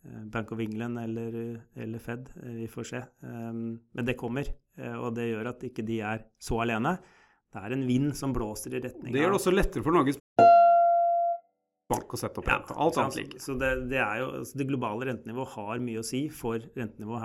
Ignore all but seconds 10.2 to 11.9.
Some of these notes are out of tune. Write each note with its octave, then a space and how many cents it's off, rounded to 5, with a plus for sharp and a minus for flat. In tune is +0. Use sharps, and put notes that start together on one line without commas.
F5 -25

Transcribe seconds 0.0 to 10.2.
Bank of England eller, eller Fed, vi får se. Men det kommer, og det gjør at ikke de er så alene det er en vind som blåser i retning Det gjør det også lettere for Norges